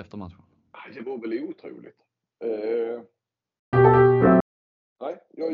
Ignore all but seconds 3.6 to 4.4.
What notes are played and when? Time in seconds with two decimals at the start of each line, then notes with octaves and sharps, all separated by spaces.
3.73 B2 G4
3.84 A4
3.93 G4
4.20 F#3 A3 C4 E4